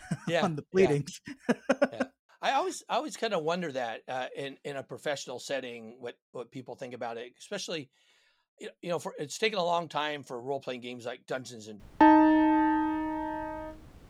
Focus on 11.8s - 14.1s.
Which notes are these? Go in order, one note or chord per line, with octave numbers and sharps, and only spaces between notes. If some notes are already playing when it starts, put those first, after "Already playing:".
D#4 A5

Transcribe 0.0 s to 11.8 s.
yeah. on the pleadings. Yeah. I always I always kind of wonder that uh, in in a professional setting, what what people think about it, especially you know, for it's taken a long time for role playing games like Dungeons and